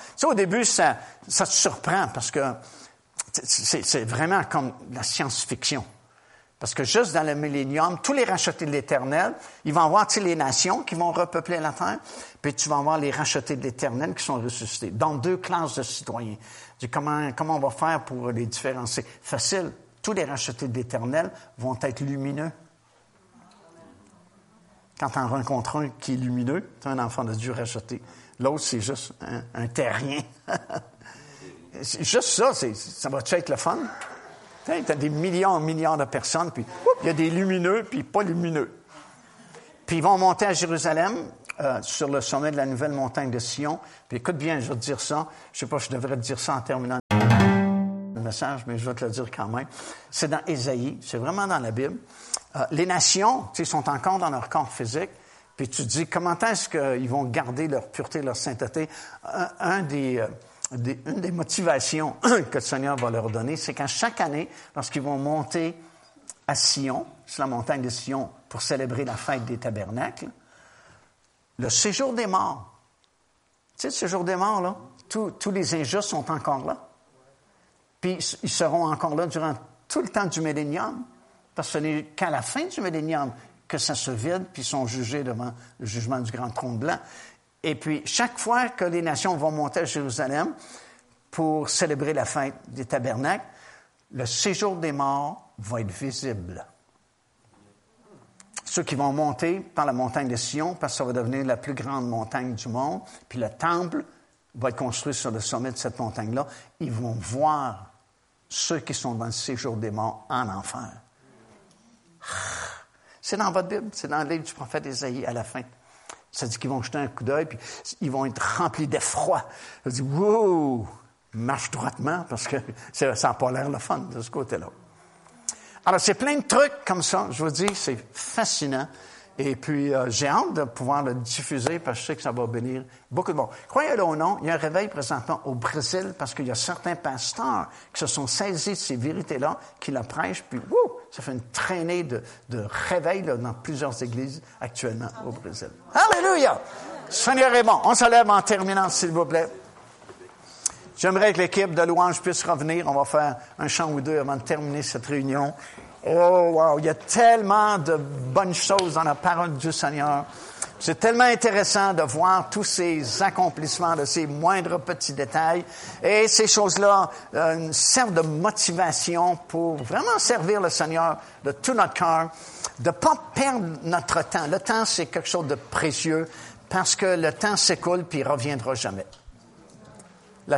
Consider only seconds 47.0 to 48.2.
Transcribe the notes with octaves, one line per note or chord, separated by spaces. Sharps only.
G#2
A#2
G2
G3